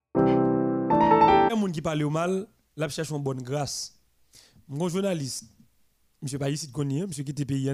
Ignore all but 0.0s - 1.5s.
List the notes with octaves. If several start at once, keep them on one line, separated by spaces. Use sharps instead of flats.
C3 E3 G3 C4
E3 A3 D4 A5
A#5
A4 A5
A5
G4 G5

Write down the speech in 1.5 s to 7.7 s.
gens qui parlent mal, là, cherche une bonne grâce. Mon journaliste, monsieur pas ici de connaître, monsieur qui était pays